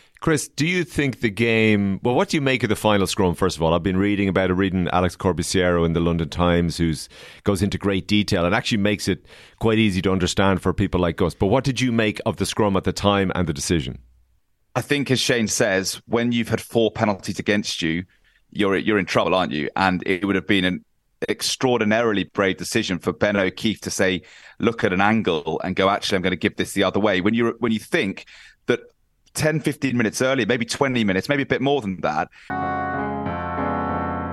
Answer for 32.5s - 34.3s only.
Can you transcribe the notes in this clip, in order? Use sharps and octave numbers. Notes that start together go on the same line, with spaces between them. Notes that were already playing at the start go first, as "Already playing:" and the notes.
Already playing: F2 C#3 G#3 F#4
F2
C#3
G#3
F2 F#4 A4
C#3 G#3 B3 D4
F2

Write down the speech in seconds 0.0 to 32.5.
Chris, do you think the game? Well, what do you make of the final scrum? First of all, I've been reading about it, reading Alex Corbisiero in the London Times, who's goes into great detail and actually makes it quite easy to understand for people like us. But what did you make of the scrum at the time and the decision? I think, as Shane says, when you've had four penalties against you, you're you're in trouble, aren't you? And it would have been an extraordinarily brave decision for Ben O'Keeffe to say, look at an angle and go, actually, I'm going to give this the other way. When you when you think that 10, 15 minutes earlier, maybe 20 minutes, maybe a bit more than that,